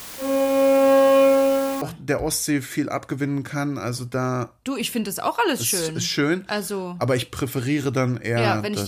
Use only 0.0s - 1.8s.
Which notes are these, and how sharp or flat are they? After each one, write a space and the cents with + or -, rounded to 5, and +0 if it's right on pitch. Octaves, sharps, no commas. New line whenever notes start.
C#4 -35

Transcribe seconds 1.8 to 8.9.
auch der Ostsee viel abgewinnen kann. Also da Du, ich finde das auch alles schön. ist schön. Also, Aber ich präferiere dann eher. ja, wenn ich das.